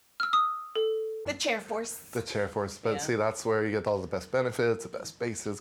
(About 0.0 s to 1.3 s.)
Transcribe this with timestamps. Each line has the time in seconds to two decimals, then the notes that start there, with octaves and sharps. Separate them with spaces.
0.20 E6 F6
0.33 D#6
0.76 A4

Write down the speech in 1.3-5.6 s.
The chair force. The chair force, but Yeah. see, that's where you get all the best benefits, the best bases.